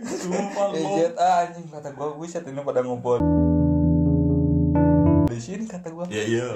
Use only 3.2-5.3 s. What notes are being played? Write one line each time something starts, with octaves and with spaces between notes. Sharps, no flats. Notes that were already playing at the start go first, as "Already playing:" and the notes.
Already playing: E2 E3 D4
E2
C#3
E2
C#3
C#3
E2
E3 D4
F#2
E4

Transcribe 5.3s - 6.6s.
di sini kata gua. Ya iya.